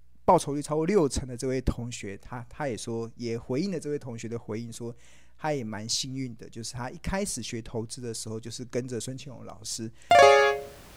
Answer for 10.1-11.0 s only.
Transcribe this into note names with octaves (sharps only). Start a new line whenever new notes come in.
G#4 C#5 D5 F5